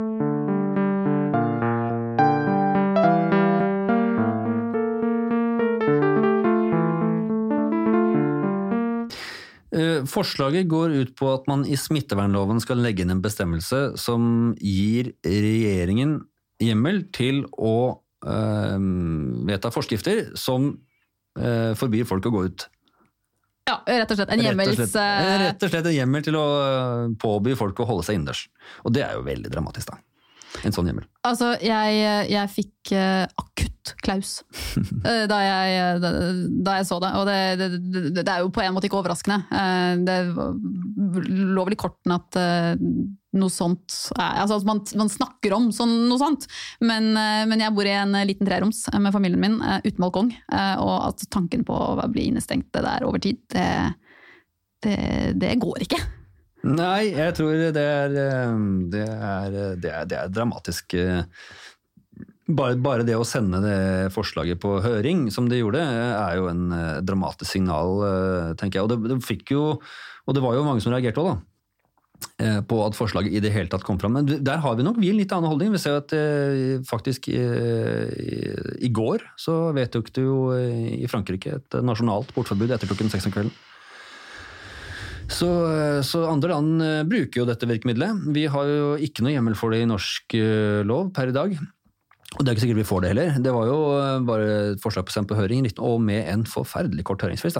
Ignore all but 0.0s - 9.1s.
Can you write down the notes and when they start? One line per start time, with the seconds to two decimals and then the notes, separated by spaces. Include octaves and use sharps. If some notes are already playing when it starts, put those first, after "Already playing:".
Already playing: A3
0.20 D3
0.48 G3
0.76 G3
1.06 D3
1.33 A#2 F5
1.62 A#2
1.90 A#2
2.19 D3 G5
2.47 G3
2.75 G3
2.96 E5
3.03 E3 F5
3.32 G3
3.60 G3
3.89 A#3 F5
4.17 A2
4.45 A#3
4.74 A#3 A4
5.02 A#3
5.31 A#3
5.59 A3 A#4
5.81 A4
5.87 D3
6.02 G4
6.16 A3
6.23 G4
6.44 A3 F4
6.72 E3
7.01 A3
7.29 A3
7.50 D4
7.58 A3
7.72 E4
7.86 A3
7.93 F4
8.14 D3
8.43 G3
8.71 A#3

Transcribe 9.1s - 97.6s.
Eh, forslaget går ut på at man i smittevernloven skal legge inn en bestemmelse som gir regjeringen hjemmel til å øh, vedta forskrifter som øh, forbyr folk å gå ut. Ja, rett og slett en hjemmels... Rett og slett, rett og slett en hjemmel til å påby folk å holde seg innendørs. Og det er jo veldig dramatisk, da. En sånn hjemmel. Altså, jeg, jeg fikk akutt klaus da, jeg, da, da, jeg, så det. Og det, det, det, er jo på en måte ikke overraskende. Det lå vel i kortene at noe sånt altså man, man, snakker om sånn, noe sånt, men, men, jeg bor i en liten treroms med familien min uten balkong. Og at tanken på å bli innestengt der over tid, det, det går ikke. Nei, jeg tror det er Det er, det er, det er dramatisk. Bare, bare, det å sende det forslaget på høring, som de gjorde, er jo en dramatisk signal, tenker jeg. Og det, det fikk jo Og det var jo mange som reagerte òg, da på at forslaget i det hele tatt kom fram. Men der har vi nok vi en litt annen holdning. Vi ser at faktisk i, i går så vedtok du jo i Frankrike et nasjonalt portforbud etter klokken seks om kvelden. Så, så, andre land bruker jo dette virkemidlet. Vi har jo ikke noe hjemmel for det i norsk lov per i dag. Og det er ikke sikkert vi får det heller. Det var jo bare et forslag på høring, og med en forferdelig kort høringsfrist.